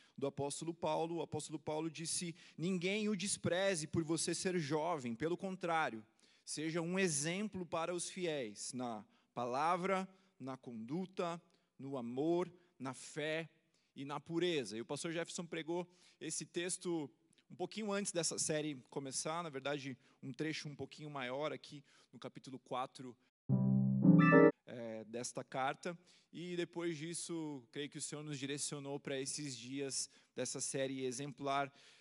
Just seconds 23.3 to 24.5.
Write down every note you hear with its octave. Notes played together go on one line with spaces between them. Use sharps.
C3 G3
E3 F#3 G#3 C4 D4
D6 E6 A6 B6 E7
C4 C#4 D#4 G#4 A#4 D5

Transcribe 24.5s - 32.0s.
é, desta carta. E depois disso, creio que o Senhor nos direcionou para esses dias dessa série exemplar.